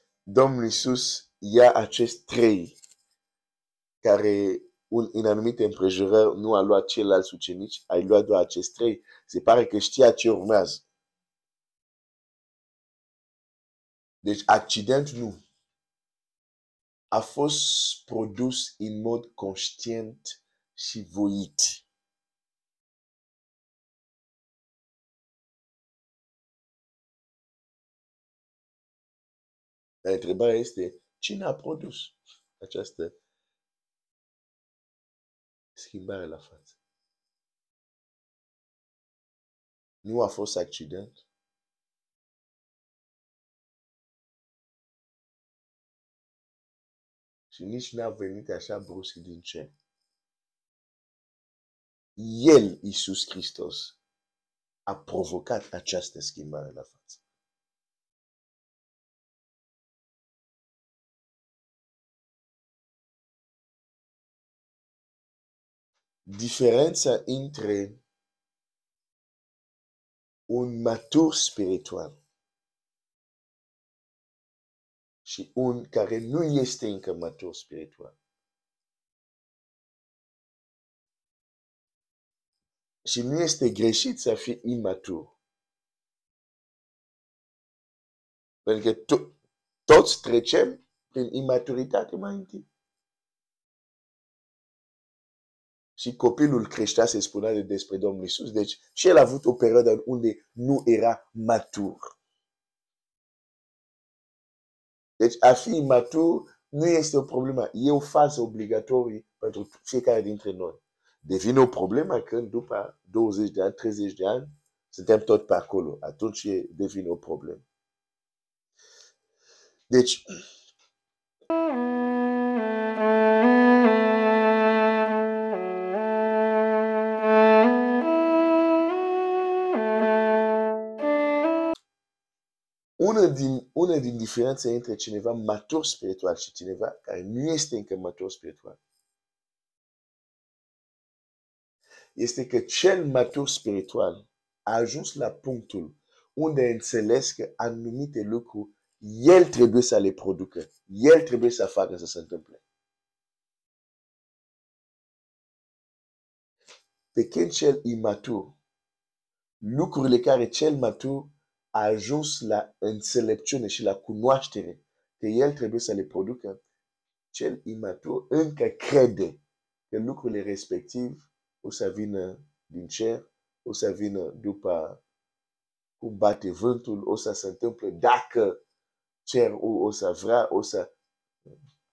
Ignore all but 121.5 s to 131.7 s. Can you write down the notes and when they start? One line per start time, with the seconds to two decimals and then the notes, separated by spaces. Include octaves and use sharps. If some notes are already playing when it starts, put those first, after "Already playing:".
Already playing: E4
121.73 B3
122.57 A3
123.00 A3
123.42 B3
123.84 A3
125.11 A3
125.53 F#3
125.95 A3
127.22 A3
127.64 B3
128.05 E4
128.90 F#4
129.75 A3
131.01 D4
131.44 E4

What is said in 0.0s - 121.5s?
Domnul Iisus ia acest trei care un, în anumite împrejurări nu a luat ceilalți ucenici, a luat doar acest trei. Se pare că știa ce urmează. Deci accident nu. A fost produs în mod conștient și voit. Întrebarea este, cine a produs această schimbare la față. Nu a fost accident. Și nici n-a venit așa brusc din cer. El, Iisus Hristos, a provocat această schimbare la față. Diferența între un matur spiritual și un care nu este încă matur spiritual. Și nu este greșit să fii imatur. Pentru că to- toți trecem prin imaturitate mai întâi. Și copilul creștea, se spunea de despre Domnul Isus. Deci și el a avut o perioadă unde nu era matur. Deci a fi matur nu este o problemă. E o fază obligatorie pentru fiecare dintre noi. Devine o problemă când după 20 de ani, 30 de ani, suntem tot pe acolo. Atunci devine o problemă. Deci,